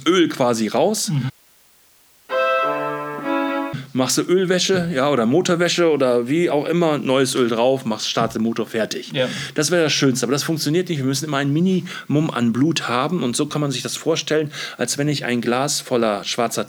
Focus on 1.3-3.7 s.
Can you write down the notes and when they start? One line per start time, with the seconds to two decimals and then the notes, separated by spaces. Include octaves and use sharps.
2.30 C5 E5
2.67 D3
3.22 C#4 E4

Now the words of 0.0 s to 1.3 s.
Öl quasi raus,